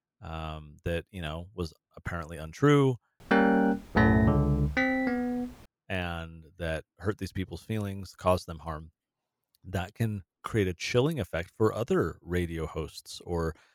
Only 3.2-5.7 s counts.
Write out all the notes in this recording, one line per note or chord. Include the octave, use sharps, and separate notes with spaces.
G3 A#3 C#4 A#4 G5 F#6
B1 F#2 A2 A3 A#6
C#2 D3
C4 B6
B3